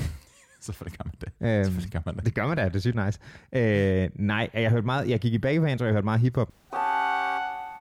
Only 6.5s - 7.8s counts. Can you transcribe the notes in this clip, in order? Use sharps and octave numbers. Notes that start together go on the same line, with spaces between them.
C#4 G4 F#5 A5 D#6